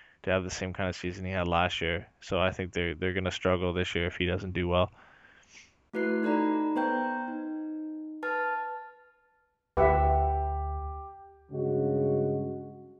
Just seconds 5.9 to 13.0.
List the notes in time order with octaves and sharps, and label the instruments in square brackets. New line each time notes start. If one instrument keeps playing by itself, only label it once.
[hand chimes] A3 E4 F#4 B4 F#6 C7
D#4 A4 D5 A#5 B5
B3 B4 C5 G5 A#5 G6
D#4
B4 A5 F6 A6
[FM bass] D2 [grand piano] G4 [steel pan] B4 E5 F#5
[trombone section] G2 C#3 G#3 F#4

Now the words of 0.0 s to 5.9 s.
to have the same kind of season he had last year. So I think they're they're going to struggle this year if he doesn't do well.